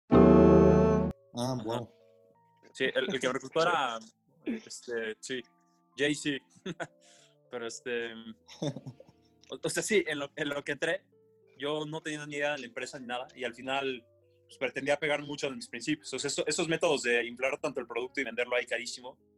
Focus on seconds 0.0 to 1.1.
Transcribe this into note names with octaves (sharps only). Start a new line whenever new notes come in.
D#2 F#3 A3 B3 E4 G4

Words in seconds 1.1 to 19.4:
Ah, Ajá. wow. Sí, el, el que me reclutó era, este, sí, Jay-Z. Pero este, o, sea, sí, en lo, en lo que entré, yo no tenía ni idea de la empresa ni nada, y al final pues, pretendía pegar mucho de mis principios. O sea, eso- esos métodos de inflar tanto el producto y venderlo ahí carísimo,